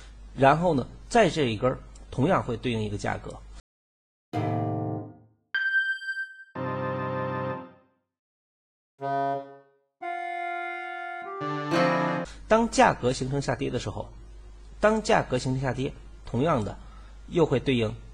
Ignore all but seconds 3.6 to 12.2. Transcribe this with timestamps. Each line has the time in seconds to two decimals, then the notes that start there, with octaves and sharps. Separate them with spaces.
4.33 D#2 A2 C3
5.55 G6
6.55 G2 C3 F3 C4 D#4 A5
9.01 C#3
10.02 F4 F5 F#5
11.25 G4
11.41 D3
11.71 F3 C4 E4 F#4 C5 D#5 G#5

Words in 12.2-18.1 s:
当价格形成下跌的时候，当价格形成下跌，同样的又会对应